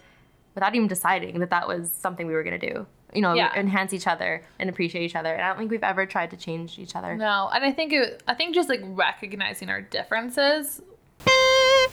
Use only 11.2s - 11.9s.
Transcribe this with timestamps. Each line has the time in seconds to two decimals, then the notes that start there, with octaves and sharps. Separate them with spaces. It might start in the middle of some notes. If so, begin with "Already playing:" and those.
11.27 C5